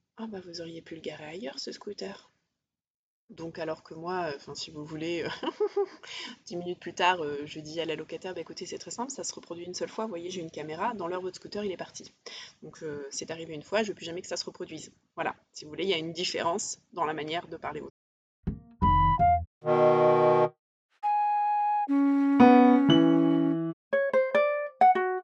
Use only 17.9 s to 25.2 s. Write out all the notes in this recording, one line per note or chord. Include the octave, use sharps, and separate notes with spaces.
A#3
F1 D#3 B5
E2 F5
B2 D#3
G#5
C#4
B3
E3 F#7
C#5
C5
D5
F#5
F#4